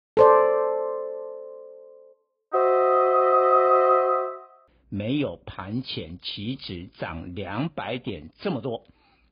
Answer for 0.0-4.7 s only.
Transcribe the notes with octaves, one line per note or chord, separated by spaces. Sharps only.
A4 C5 D5
F#4 C5 D#5 E5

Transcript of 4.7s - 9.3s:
没有盘前期指涨两百点这么多。